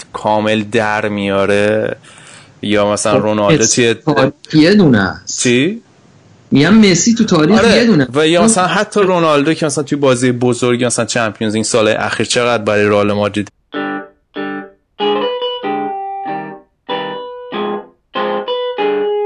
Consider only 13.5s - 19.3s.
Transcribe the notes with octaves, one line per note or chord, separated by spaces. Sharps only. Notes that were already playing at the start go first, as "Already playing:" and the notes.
D3 G3
D3 G3
D3 G#3 G#4
C5
B4
B4
D3 G#3 G4
C3 D#3 G3
C3 D#3 G3 B4
C3 F3 G#3
C3 F3 G#3 C5
B4
D3 G3 G#4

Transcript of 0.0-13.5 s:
کامل در میاره یا مثلا خب، رونالدو توی یه دونه چی؟ میگم مسی تو تاریخ آره. یه دونه و یا مثلا حتی رونالدو که مثلا توی بازی بزرگی مثلا چمپیونز این سال اخیر چقدر برای رئال مادرید